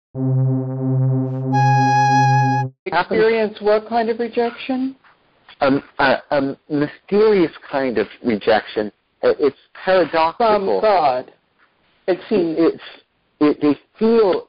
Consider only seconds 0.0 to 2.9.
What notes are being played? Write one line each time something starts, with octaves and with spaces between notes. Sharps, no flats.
C3
G#5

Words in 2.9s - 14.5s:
experience what kind of rejection? A, a, a mysterious kind of rejection. It's paradoxical. From God. It seems. it's it, they feel